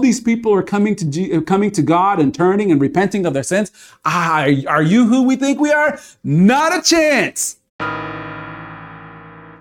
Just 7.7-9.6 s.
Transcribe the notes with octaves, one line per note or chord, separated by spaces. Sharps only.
A1 D#3 E3 B5 D#6 F6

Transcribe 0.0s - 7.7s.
these people are coming to G- coming to God and turning and repenting of their sins. Ah, are you who we think we are? Not a chance.